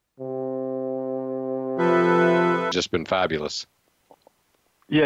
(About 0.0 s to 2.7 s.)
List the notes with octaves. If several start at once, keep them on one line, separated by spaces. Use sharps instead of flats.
C3
F3 A4 B4 E5